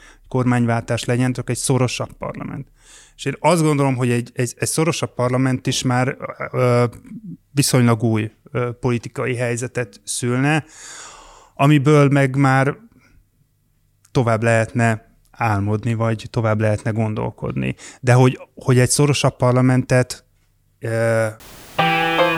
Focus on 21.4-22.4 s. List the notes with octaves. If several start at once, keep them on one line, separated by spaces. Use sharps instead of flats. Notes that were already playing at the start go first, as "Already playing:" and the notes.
E3 G4
F3 C5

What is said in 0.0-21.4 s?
kormányváltás legyen, csak egy szorosabb parlament. És én azt gondolom, hogy egy, egy, egy szorosabb parlament is már ö, viszonylag új politikai helyzetet szülne, amiből meg már tovább lehetne álmodni, vagy tovább lehetne gondolkodni. De hogy, hogy egy szorosabb parlamentet ö,